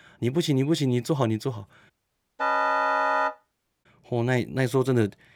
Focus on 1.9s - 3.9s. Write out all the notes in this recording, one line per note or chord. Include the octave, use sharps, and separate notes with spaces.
C#4 B4 D#5 A5